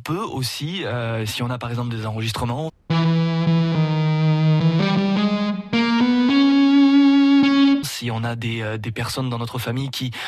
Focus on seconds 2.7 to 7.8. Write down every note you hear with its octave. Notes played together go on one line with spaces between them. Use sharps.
E3
E3
D#3
E3
G3
G3
G#3
A#3
B3
C#4
C#4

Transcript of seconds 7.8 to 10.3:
si on a des, euh, des personnes dans notre famille qui